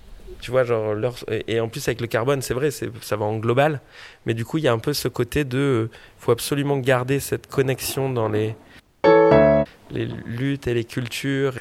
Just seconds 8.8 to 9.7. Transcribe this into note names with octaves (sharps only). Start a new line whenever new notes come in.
E3 A4 C#5
D2 C#5 E5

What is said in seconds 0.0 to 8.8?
tu vois, genre leur, et, en plus avec le carbone, c'est vrai, c'est ça va en global, mais du coup, il y a un peu ce côté de, faut absolument garder cette connexion dans les